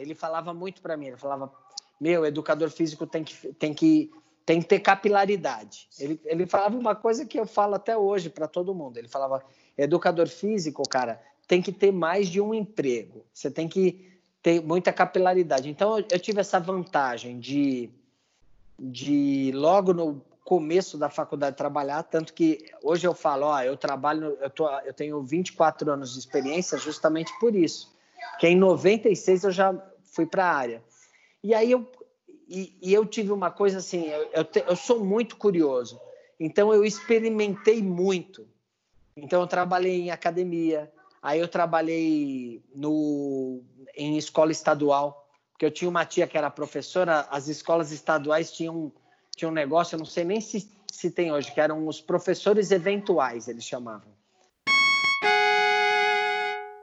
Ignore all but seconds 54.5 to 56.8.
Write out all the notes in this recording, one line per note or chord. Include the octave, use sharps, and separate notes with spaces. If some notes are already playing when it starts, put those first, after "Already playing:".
C#6
G#4 F#5